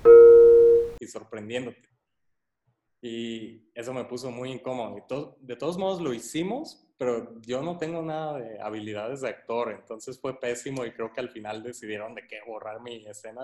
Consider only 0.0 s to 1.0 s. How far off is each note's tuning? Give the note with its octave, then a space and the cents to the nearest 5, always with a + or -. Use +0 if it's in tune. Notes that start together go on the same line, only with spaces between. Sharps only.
F4 +0 A#4 +5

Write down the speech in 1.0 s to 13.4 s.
y sorprendiéndote. Y eso me puso muy incómodo. Y de todos modos lo hicimos, pero yo no tengo nada de habilidades de actor, entonces fue pésimo y creo que al final decidieron de qué borrar mi escena,